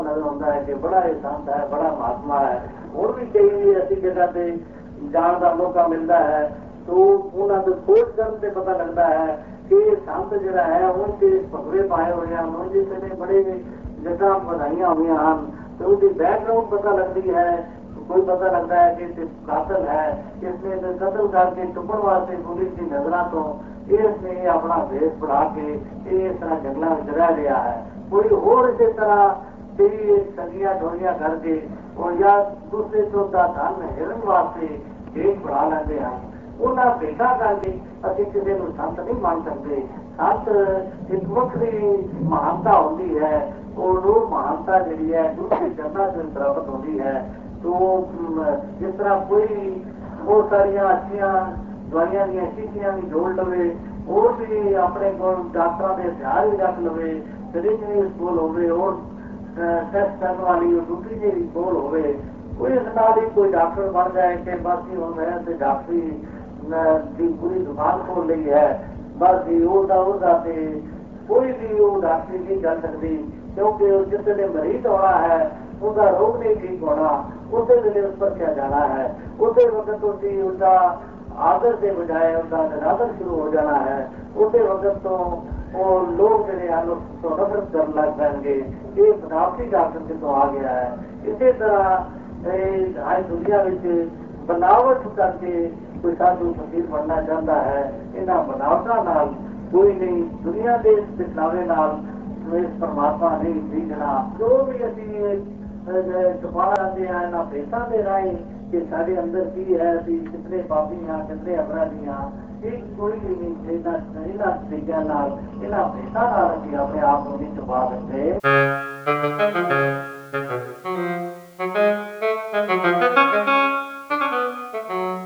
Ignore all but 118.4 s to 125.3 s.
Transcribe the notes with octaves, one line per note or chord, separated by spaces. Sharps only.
C#3
D3
D3
G#3
F3
C#3
C#3
B2
F#3
F3
F#3
G#3
A3
G#3
F#3
F3
B3
C#4
G#3
C#4
D4
C#4
B3
A3
F#3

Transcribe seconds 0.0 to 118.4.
ਨਜ਼ਰ ਆਉਂਦਾ ਹੈ ਕਿ ਬੜਾ ਇਹ ਸੰਤ ਹੈ, ਬੜਾ ਮਹਾਤਮਾ ਹੈ। ਹੋਰ ਵੀ ਕਈ ਐਸੀ ਜਗ੍ਹਾ ਤੇ ਜਾਣ ਦਾ ਮੌਕਾ ਮਿਲਦਾ ਹੈ ਤੋਂ ਉਹਨਾਂ ਨੂੰ ਖੋਜ ਕਰਨ ਤੇ ਪਤਾ ਲੱਗਦਾ ਹੈ ਕਿ ਇਹ ਸੰਤ ਜਿਹੜਾ ਹੈ ਉਹ ਤੇ ਭਗਵੇ ਪਾਏ ਹੋਏ ਹਨ ਉਹ ਜਿਸ ਨੇ ਬੜੇ ਜਗ੍ਹਾ ਵਧਾਈਆਂ ਹੋਈਆਂ ਹਨ ਤੇ ਉਹਦੀ ਬੈਕਗ੍ਰਾਉਂਡ ਪਤਾ ਲੱਗਦੀ ਹੈ ਕੋਈ ਪਤਾ ਲੱਗਦਾ ਹੈ ਕਿ ਇਹ ਕਾਤਲ ਹੈ ਇਸ ਨੇ ਤੇ ਕਤਲ ਕਰਕੇ ਟੁੱਟਣ ਵਾਸਤੇ ਪੁਲਿਸ ਦੀ ਨਜ਼ਰਾਂ ਤੋਂ ਇਸ ਨੇ ਆਪਣਾ ਵੇਸ ਬਣਾ ਕੇ ਇਹ ਇਸ ਤਰ੍ਹਾਂ ਜੰਗਲਾਂ ਵਿੱਚ ਰਹਿ ਰਿਹਾ ਹੈ ਕੋਈ ਹੋਰ ਇਸੇ ਤਰ੍ਹਾਂ ਕਈ ਉਹ ਜਾਂ ਦੂਸਰੇ ਤੋਂ ਦਾ ਧਨ ਹਿਰਨ ਵਾਸਤੇ ਦੇਖ ਬਣਾ ਲੈਂਦੇ ਹਨ ਉਹਨਾਂ ਭੇਟਾ ਕਰਕੇ ਅਸੀਂ ਕਿਸੇ ਨੂੰ ਸੰਤ ਨਹੀਂ ਮੰਨ ਸਕਦੇ। ਸੰਤ ਇੱਕ ਵੱਖਰੀ ਮਹਾਨਤਾ ਹੁੰਦੀ ਹੈ ਉਹ ਨੂੰ ਮਹਾਨਤਾ ਜਿਹੜੀ ਹੈ, ਦੂਸਰੇ ਜਨਤਾ ਤੋਂ ਪ੍ਰਾਪਤ ਹੁੰਦੀ ਹੈ। ਤੋਂ ਜਿਸ ਤਰ੍ਹਾਂ ਕੋਈ ਬਹੁਤ ਸਾਰੀਆਂ ਅੱਛੀਆਂ ਦਵਾਈਆਂ ਦੀਆਂ ਸ਼ੀਸ਼ੀਆਂ ਵੀ ਜੋੜ ਲਵੇ, ਹੋਰ ਵੀ ਆਪਣੇ ਕੋਲ ਡਾਕਟਰਾਂ ਦੇ ਹਥਿਆਰ ਵੀ ਰੱਖ ਲਵੇ ਸਰੀਰ ਵੀ ਕੋਲ ਹੋਵੇ ਹੋਰ ਟੈਸਟ ਕਰਨ ਵਾਲੀ ਉਹ ਦੂਸਰੀ ਜਿਹੜੀ ਕੋਲ ਹੋਵੇ, ਕੋਈ ਇਸ ਨਾਲ ਹੀ ਕੋਈ ਡਾਕਟਰ ਬਣ ਜਾਏ ਕਿ ਬਸ ਹੀ ਹੁਣ ਮੈਂ ਤੇ ਡਾਕਟਰੀ ਦੀ ਪੂਰੀ ਦੁਕਾਨ ਖੋਲ ਲਈ ਹੈ, ਬਸ ਹੀ ਉਹਦਾ ਉਹਦਾ ਤੇ ਕੋਈ ਵੀ ਉਹ ਡਾਕਟਰੀ ਨਹੀਂ ਕਰ ਸਕਦੀ, ਕਿਉਂਕਿ ਉਹ ਜਿਸ ਵੇਲੇ ਮਰੀਜ਼ ਆਉਣਾ ਹੈ, ਉਹਦਾ ਰੋਗ ਨਹੀਂ ਠੀਕ ਹੋਣਾ ਉਸੇ ਵੇਲੇ ਉਸ ਪਰ ਕਿਆ ਜਾਣਾ ਹੈ? ਉਸੇ ਵਕਤ ਤੁਸੀਂ ਉਹਦਾ ਆਦਰ ਦੇ ਬਜਾਏ ਉਹਦਾ ਨਿਰਾਦਰ ਸ਼ੁਰੂ ਹੋ ਜਾਣਾ ਹੈ ਉਸੇ ਵਕਤ ਤੋਂ ਉਹ ਲੋਕ ਜਿਹੜੇ ਹਨ ਉਸ ਤੋਂ ਨਫ਼ਰਤ ਕਰਨ ਲੱਗ ਪੈਣਗੇ ਇਹ ਬਨਾਵਟੀ ਡਾਕਟਰ ਕਿਤੋਂ ਆ ਗਿਆ ਹੈ ਇਸੇ ਤਰ੍ਹਾਂ ਇਹ ਅੱਜ ਦੁਨੀਆ ਵਿੱਚ ਬਨਾਵਟ ਕਰਕੇ ਕੋਈ ਸਾਧੂ ਫਕੀਰ ਬਣਨਾ ਚਾਹੁੰਦਾ ਹੈ ਇਹਨਾਂ ਬਨਾਵਟਾਂ ਨਾਲ ਕੋਈ ਨਹੀਂ ਦੁਨੀਆ ਦੇ ਦਿਖਾਵੇ ਨਾਲ ਇਸ ਪਰਮਾਤਮਾ ਨਹੀਂ ਦੀਜਣਾ ਜੋ ਵੀ ਅਸੀਂ ਚੁਪਾ ਲੈਂਦੇ ਆ ਇਹਨਾਂ ਭੇਸਾਂ ਦੇ ਰਾਹੀਂ ਕਿ ਸਾਡੇ ਅੰਦਰ ਕੀ ਹੈ ਅਸੀਂ ਕਿੰਨੇ ਪਾਪੀ ਹਾਂ ਕਿੰਨੇ ਅਪਰਾਧੀ ਹਾਂ એક કોઈની જેના શરીરના જગ્યાના એના ભેટાના નથી આપણે આપણને છુપાવ છે